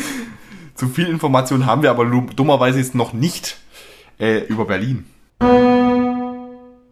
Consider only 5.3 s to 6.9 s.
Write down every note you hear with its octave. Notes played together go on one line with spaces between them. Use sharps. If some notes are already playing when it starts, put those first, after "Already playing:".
B3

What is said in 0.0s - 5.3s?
Zu viel Information haben wir aber dummerweise jetzt noch nicht äh, über Berlin.